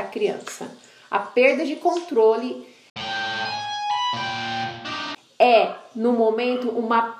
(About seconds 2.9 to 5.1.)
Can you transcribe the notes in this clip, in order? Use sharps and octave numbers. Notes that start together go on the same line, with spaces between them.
A2 G5
G#5
B5
A#2 G5
D4 D#4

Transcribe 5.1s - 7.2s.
é, no momento, uma